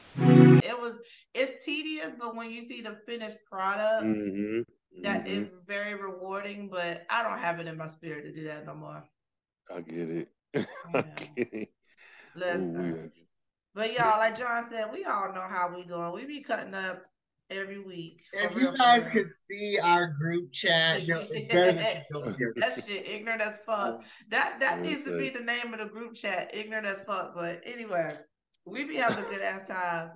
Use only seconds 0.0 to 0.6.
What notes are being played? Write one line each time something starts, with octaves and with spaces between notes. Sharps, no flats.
C#3 E3 B3 F#4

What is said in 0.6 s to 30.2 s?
It was it's tedious, but when you see the finished product, hmm that is very rewarding. But I don't have it in my spirit to do that no more. I get it. Yeah. I get it. Listen. Ooh. But y'all, like John said, we all know how we doing. We be cutting up every week. If you guys could see our group chat, know, it's better don't That shit ignorant as fuck. That that needs to be the name of the group chat, ignorant as fuck. But anyway, we be having a good ass time.